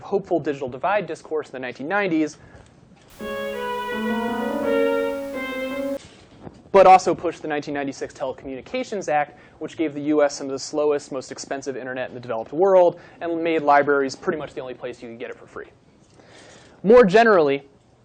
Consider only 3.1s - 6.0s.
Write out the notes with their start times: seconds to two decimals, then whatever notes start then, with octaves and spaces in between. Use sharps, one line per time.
3.20 G#3 C#5
3.56 B4
3.92 A3
4.10 A#3
4.28 B3
4.39 C#4
4.51 D4
4.63 C#4 A#4
5.34 C4 C5
5.52 C4
5.71 C#4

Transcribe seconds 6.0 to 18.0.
but also pushed the 1996 Telecommunications Act, which gave the US some of the slowest, most expensive internet in the developed world and made libraries pretty much the only place you could get it for free. More generally,